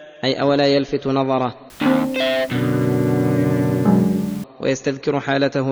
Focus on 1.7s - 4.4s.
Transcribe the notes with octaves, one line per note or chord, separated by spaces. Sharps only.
D#2 C4 D4
C5 E5
F#2 B2 D3
F#3 G#3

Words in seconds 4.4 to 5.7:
ويستذكر حالته